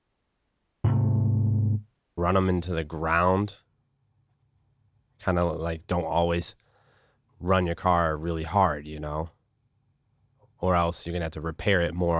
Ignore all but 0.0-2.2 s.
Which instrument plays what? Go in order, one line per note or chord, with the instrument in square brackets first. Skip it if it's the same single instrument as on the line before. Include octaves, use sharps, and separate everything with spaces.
[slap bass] G#2 C3 A3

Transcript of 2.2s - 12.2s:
run them into the ground. Kind of like don't always run your car really hard, you know? Or else you're going to have to repair it more